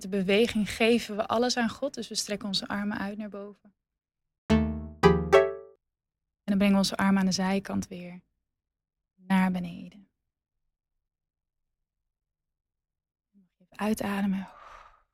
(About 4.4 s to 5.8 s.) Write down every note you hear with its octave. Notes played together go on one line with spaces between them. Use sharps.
D#2 A3
D#2 F3 G4 G#4 B5
G4 A4 C#5 E5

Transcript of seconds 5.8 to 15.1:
En dan brengen we onze armen aan de zijkant weer naar beneden. Uitademen.